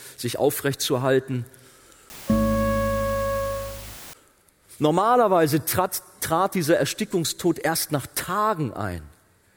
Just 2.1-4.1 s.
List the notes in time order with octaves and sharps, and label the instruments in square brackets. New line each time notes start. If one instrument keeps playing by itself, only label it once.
[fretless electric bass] G#1 G#2 A3 [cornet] C#5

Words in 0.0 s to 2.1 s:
sich aufrecht zu halten.